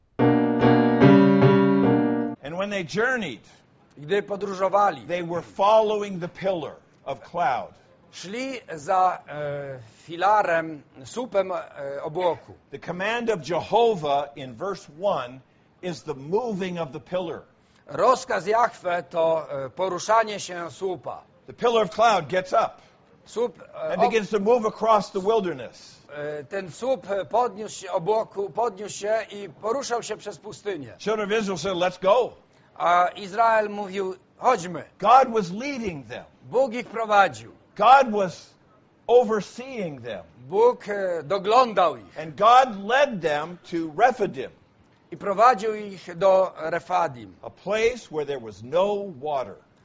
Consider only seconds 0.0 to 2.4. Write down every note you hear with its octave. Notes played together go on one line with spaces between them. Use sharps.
B2 A#3 D4
B2 A#3 D4
C#3 G3 C#4
C#3 G3 C#4
B2 A#3 D4